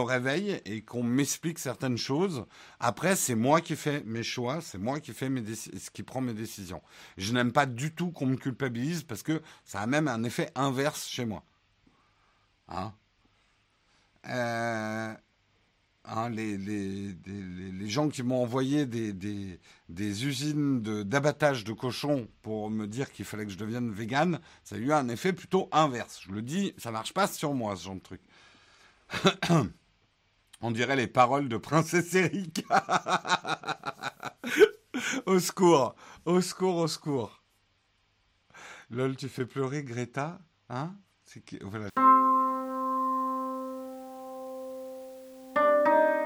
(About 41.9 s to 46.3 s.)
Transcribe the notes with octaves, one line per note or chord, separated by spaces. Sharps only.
C4
D4
D#4